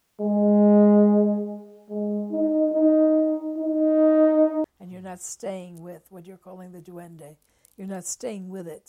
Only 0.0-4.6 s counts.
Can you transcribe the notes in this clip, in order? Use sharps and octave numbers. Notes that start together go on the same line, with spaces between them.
G#3
G#3
D#4
D#4
D#4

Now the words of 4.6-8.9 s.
and you're not staying with what you're calling the duende. You're not staying with it.